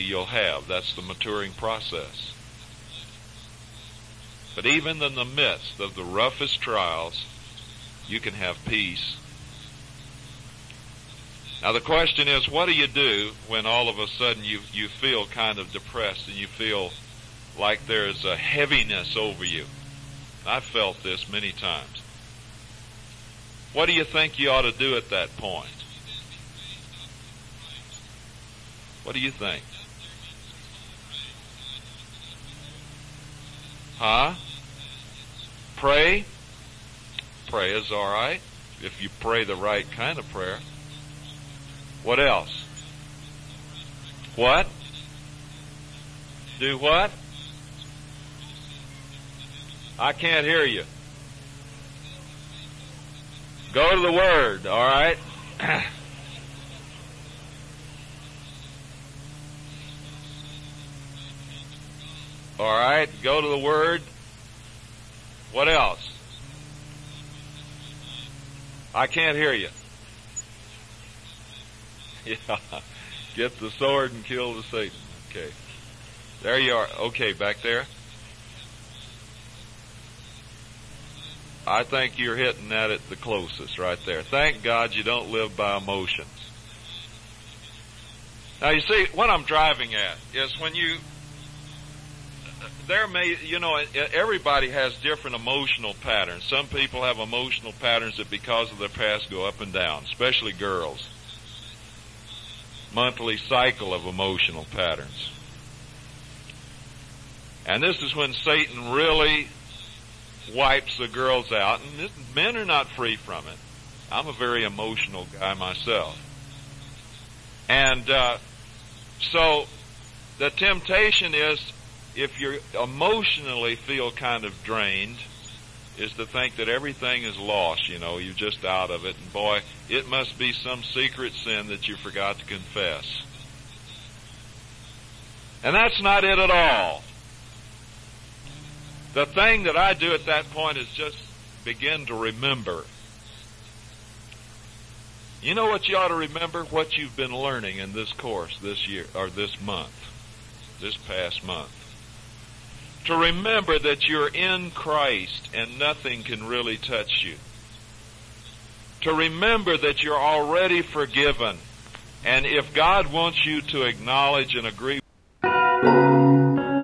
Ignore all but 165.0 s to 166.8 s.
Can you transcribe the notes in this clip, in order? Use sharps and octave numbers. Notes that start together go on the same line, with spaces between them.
F#4 B4 F5
C#3 F#4 B4 A#5
C#4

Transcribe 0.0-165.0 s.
you'll have. That's the maturing process. But even in the midst of the roughest trials, you can have peace now the question is, what do you do when all of a sudden you, you feel kind of depressed and you feel like there's a heaviness over you? I've felt this many times. What do you think you ought to do at that point? What do you think? Huh? Pray? Pray is alright. If you pray the right kind of prayer. What else? What? Do what? I can't hear you. Go to the Word, alright? alright, go to the Word. What else? I can't hear you. yeah. Get the sword and kill the Satan. Okay. There you are. Okay, back there. I think you're hitting that at the closest right there. Thank God you don't live by emotions. Now you see, what I'm driving at is when you, there may, you know, everybody has different emotional patterns. Some people have emotional patterns that because of their past go up and down, especially girls. Monthly cycle of emotional patterns. And this is when Satan really wipes the girls out, and this, men are not free from it. I'm a very emotional guy myself. And, uh, so the temptation is if you emotionally feel kind of drained, is to think that everything is lost, you know, you're just out of it, and boy, it must be some secret sin that you forgot to confess. And that's not it at all. The thing that I do at that point is just begin to remember. You know what you ought to remember? What you've been learning in this course this year, or this month, this past month to remember that you're in Christ and nothing can really touch you. To remember that you're already forgiven. And if God wants you to acknowledge and agree